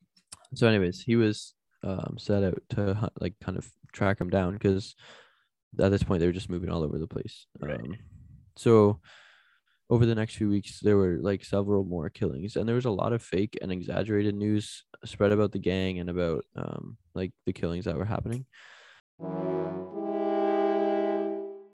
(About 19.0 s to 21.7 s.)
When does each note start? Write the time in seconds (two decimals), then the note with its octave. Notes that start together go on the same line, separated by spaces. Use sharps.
19.21 F#2 E3
19.93 G#3 E4 G4